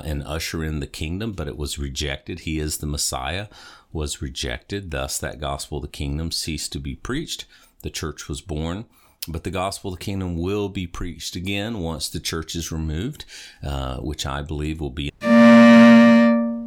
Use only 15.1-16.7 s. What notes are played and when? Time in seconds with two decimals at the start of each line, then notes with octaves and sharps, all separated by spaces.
15.26 A#3 D5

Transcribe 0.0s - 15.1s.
and usher in the kingdom, but it was rejected. He is the Messiah, was rejected. Thus, that gospel of the kingdom ceased to be preached the church was born. But the gospel of the kingdom will be preached again once the church is removed, uh, which I believe will be